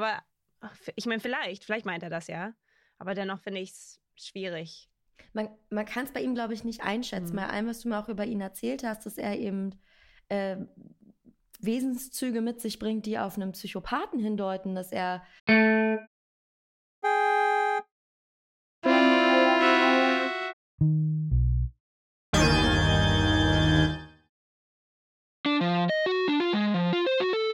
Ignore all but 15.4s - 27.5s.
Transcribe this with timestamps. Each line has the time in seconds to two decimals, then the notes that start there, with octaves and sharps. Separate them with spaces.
15.49 A3
17.04 G#4 G5
18.86 C4 E4 F4 D5
19.60 F#4 E5
20.81 D#3
21.31 B1
22.33 G1 D#2 D#3 G#5 G6 A6
25.46 D4
25.61 F3
25.89 D#5
26.06 F#4
26.28 D4
26.40 F4
26.53 G#3
26.74 F3
26.93 F4
27.06 C5
27.20 F#4
27.33 A4